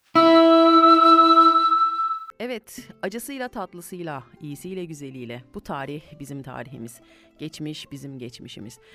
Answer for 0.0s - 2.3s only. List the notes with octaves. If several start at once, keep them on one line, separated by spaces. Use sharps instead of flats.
E4 E6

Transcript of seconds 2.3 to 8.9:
Evet, acısıyla tatlısıyla, iyisiyle güzeliyle bu tarih bizim tarihimiz. Geçmiş bizim geçmişimiz.